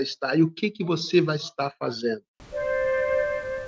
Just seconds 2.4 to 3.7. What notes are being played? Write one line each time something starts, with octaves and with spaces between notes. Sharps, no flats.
C5 D5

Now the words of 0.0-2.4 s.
estar e o que que você vai estar fazendo.